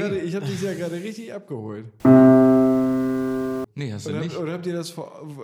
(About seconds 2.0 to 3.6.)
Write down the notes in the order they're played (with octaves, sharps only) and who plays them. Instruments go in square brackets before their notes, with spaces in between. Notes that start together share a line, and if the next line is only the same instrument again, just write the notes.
[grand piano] C3